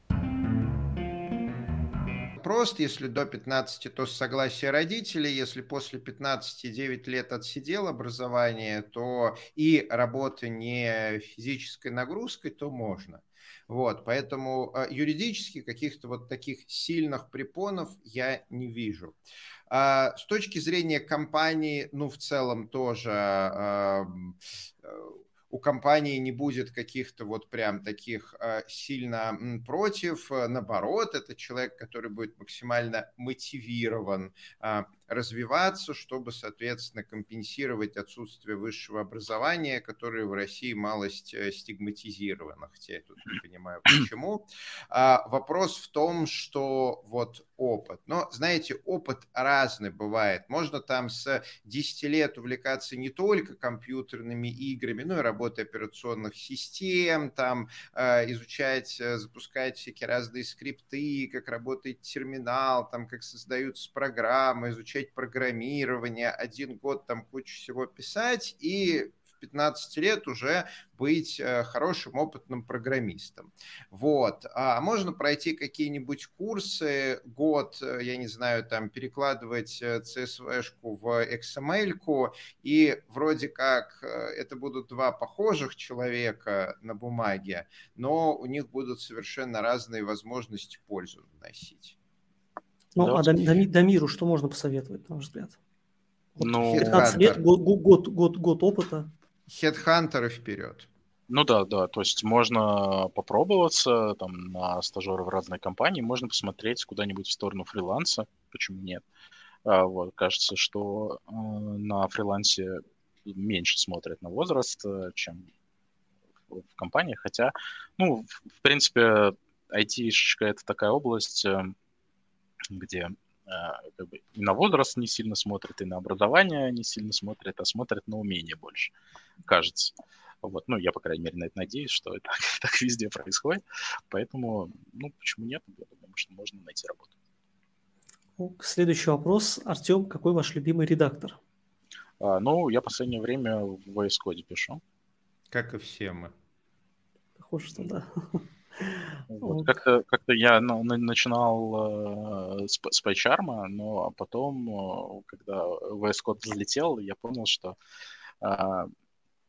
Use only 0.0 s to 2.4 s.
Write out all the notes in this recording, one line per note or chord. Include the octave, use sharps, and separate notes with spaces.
E2
C4
A2
C#2
F3
A#3
B2
D#2
F#1
B2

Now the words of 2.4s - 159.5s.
прост. Если до 15, то с согласия родителей. Если после 15 9 лет отсидел образование, то и работа не физической нагрузкой, то можно. Вот, поэтому а, юридически каких-то вот таких сильных препонов я не вижу. А, с точки зрения компании, ну, в целом тоже а, у компании не будет каких-то вот прям таких э, сильно против. Наоборот, это человек, который будет максимально мотивирован развиваться, чтобы, соответственно, компенсировать отсутствие высшего образования, которое в России малость э, стигматизировано, хотя я тут не понимаю почему. А, вопрос в том, что вот опыт. Но, знаете, опыт разный бывает. Можно там с 10 лет увлекаться не только компьютерными играми, но и работой операционных систем, там э, изучать, э, запускать всякие разные скрипты, как работает терминал, там как создаются программы, изучать изучать программирование, один год там кучу всего писать и в 15 лет уже быть э, хорошим опытным программистом. Вот. А можно пройти какие-нибудь курсы, год, э, я не знаю, там перекладывать CSV-шку э, в XML, и вроде как это будут два похожих человека на бумаге, но у них будут совершенно разные возможности пользу наносить. Ну, да. а Дамиру что можно посоветовать, на ваш взгляд? Вот ну, 15 лет, год, год, год, год опыта. Хедхантеры вперед. Ну да, да, то есть можно попробоваться там на стажеры в разные компании, можно посмотреть куда-нибудь в сторону фриланса, почему нет. А, вот, кажется, что э, на фрилансе меньше смотрят на возраст, э, чем в, в компаниях, хотя, ну, в, в принципе, IT-шечка это такая область, э, где э, как бы и на возраст не сильно смотрят, и на образование не сильно смотрят, а смотрят на умение больше, кажется. Вот, ну, я, по крайней мере, на это надеюсь, что это так везде происходит. Поэтому, ну, почему нет? Я думаю, что можно найти работу. Следующий вопрос. Артем, какой ваш любимый редактор? А, ну, я в последнее время в VS Code пишу. Как и все мы. Похоже, что да. Вот. Как-то, как-то я ну, начинал э, с, с PyCharm, но потом, когда VS Code взлетел, я понял, что э,